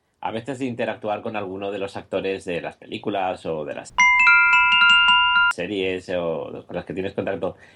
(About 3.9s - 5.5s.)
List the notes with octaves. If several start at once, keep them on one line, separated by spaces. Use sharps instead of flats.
B5 C7
E7
F6 D7
B5 E7
F7
F6
F7
B5 F7
F6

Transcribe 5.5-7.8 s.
series o con las que tienes contacto